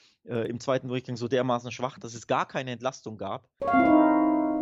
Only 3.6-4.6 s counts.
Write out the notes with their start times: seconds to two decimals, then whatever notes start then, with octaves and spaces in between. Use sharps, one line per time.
3.62 C#5
3.68 F5
3.74 C4
3.79 E4
3.85 D#4